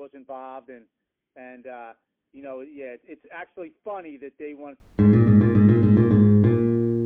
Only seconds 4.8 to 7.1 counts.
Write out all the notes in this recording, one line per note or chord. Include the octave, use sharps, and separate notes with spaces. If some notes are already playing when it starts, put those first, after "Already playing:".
G#2
A#2
G#2
A#2
G#2
A#2
G#2
A#2
G#2
A#2